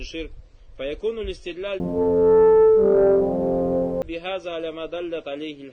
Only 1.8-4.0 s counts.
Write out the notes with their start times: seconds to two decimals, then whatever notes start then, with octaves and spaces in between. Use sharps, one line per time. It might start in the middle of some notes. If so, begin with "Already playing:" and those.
Already playing: F2 F3
1.95 A4
2.77 F2 C3 F3 G3
3.61 C4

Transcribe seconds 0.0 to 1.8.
ширк. Фаякуну листидляль